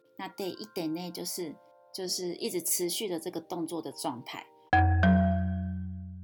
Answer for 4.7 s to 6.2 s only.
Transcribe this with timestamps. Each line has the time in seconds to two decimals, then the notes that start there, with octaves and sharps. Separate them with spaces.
4.73 F2
5.03 F#3